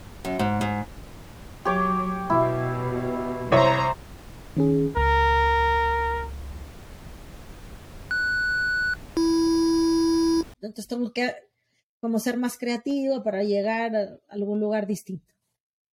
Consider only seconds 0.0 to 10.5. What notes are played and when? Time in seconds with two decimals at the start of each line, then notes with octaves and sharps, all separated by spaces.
0.25 F#2
0.39 G#2
0.61 G#2
1.65 F#3 G4 C#5 D6
2.30 B2 E4
3.52 C2 C5 C#5 E5 A#5
4.57 D#3 C#4 G#4
4.97 C#2 A#4
8.11 F#6
9.17 E4